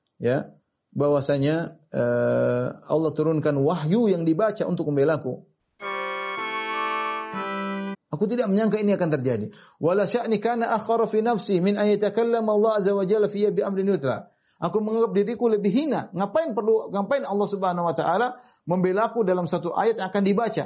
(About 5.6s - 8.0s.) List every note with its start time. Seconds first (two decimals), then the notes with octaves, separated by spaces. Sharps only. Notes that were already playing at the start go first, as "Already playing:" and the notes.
5.82 G3 F4 C5 C#6 D6 A#6
6.37 A3 C4 E4 G4
6.73 D5
7.33 G3 C4 G4 B4 E6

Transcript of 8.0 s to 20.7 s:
Aku tidak menyangka ini akan terjadi. Wala sya'ni kana akhara fi nafsi min an yatakallama Allah azza wa jalla fiyya bi amrin yutra. Aku menganggap diriku lebih hina. Ngapain perlu ngapain Allah Subhanahu wa taala membelaku dalam satu ayat yang akan dibaca?